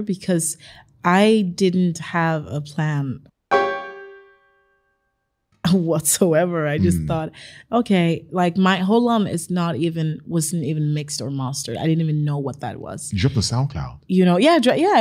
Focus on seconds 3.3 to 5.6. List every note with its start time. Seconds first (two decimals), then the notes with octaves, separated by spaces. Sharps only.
3.51 G4 C#5 G5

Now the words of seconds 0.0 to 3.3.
because I didn't have a plan